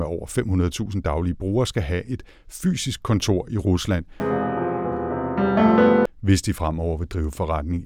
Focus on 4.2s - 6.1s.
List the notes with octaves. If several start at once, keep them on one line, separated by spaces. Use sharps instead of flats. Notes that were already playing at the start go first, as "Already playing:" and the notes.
Already playing: E2 C3 G#3
E1
F3
E2
C3
E1 G3
A3
F3
B3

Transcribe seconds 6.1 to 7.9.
hvis de fremover vil drive forretning